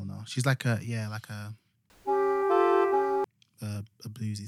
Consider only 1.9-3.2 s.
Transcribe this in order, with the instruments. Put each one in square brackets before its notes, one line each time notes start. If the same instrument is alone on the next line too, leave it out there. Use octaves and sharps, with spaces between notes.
[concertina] C#4 [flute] G4
[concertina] F4 A4
C#4